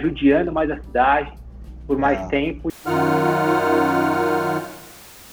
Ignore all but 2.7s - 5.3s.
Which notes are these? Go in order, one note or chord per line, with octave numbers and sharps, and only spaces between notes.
F#2 D#3 D#4 F4 F#5 F6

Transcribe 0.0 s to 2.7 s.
judiando mais a cidade, por mais é. tempo